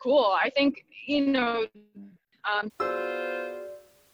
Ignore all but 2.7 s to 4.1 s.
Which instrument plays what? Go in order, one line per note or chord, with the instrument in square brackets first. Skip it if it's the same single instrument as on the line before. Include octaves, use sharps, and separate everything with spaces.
[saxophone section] B3 F4 C5 [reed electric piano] F#4 G#4 [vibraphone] D5 [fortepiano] E6